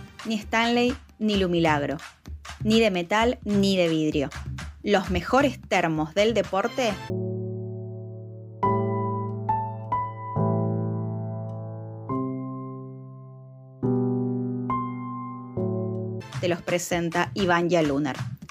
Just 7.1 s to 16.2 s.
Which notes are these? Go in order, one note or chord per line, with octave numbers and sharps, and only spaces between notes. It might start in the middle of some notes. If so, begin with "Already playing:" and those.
Already playing: A2 F#3
A2 G3 B5
A5
B5
A2 E3 G3
C3 G3 C6
B2 G3
C6
A2 F#3